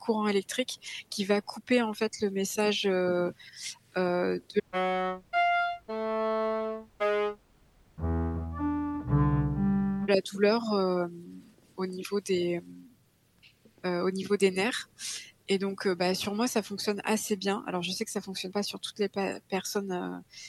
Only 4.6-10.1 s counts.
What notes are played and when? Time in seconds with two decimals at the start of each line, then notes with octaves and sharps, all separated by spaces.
4.73 F#3
5.33 F5
5.89 A3
7.01 G#3
7.99 E2
8.54 D4
9.04 C2 D3
9.53 G3